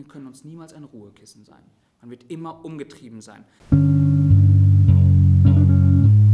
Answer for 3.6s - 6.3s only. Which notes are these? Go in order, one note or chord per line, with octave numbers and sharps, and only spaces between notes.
G2 D3 C#4
G2 D3
F#2 C#3
F#2 C#3 C#4
D4
C#4
G#2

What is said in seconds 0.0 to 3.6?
können uns niemals ein Ruhekissen sein. Man wird immer umgetrieben sein.